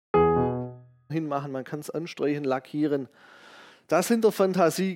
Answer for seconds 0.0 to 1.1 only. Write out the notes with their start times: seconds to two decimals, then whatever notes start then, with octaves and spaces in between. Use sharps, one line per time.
0.14 E2 G#4
0.36 B2